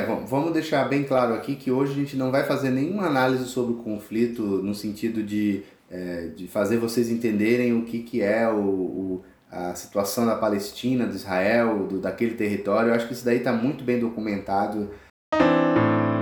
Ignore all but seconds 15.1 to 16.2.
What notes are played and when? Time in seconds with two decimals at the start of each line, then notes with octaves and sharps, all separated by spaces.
15.32 D#4
15.40 E3 C4 D4
15.76 A2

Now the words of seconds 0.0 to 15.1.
vamos deixar bem claro aqui que hoje a gente não vai fazer nenhuma análise sobre o conflito no sentido de, é, de fazer vocês entenderem o que, que é o, o a situação da Palestina, de Israel, do, daquele território. Eu acho que isso daí está muito bem documentado